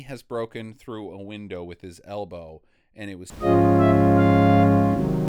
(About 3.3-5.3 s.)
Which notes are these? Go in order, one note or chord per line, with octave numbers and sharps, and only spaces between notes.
G#2 F3 G#3 C#4 F4 D#5
E5
F5
C3 D#3 F#3